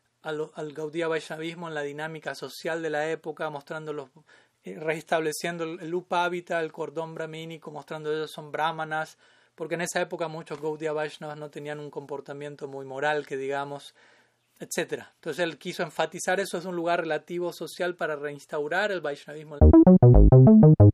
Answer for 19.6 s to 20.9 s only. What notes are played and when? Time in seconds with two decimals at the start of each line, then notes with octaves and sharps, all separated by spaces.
19.61 D#2
19.73 E4
19.87 F#3
20.03 B2
20.14 G#1
20.32 C3
20.47 A3
20.63 D#3
20.80 G#2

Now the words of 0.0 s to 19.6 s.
al, al Vaishnavismo en la dinámica social de la época, mostrando los, eh, restableciendo el, Upavita, el cordón brahmínico, mostrando ellos son brahmanas, porque en esa época muchos Gaudiya Vaishnavas no tenían un comportamiento muy moral, que digamos, etc. Entonces él quiso enfatizar eso, es un lugar relativo social para reinstaurar el Vaishnavismo en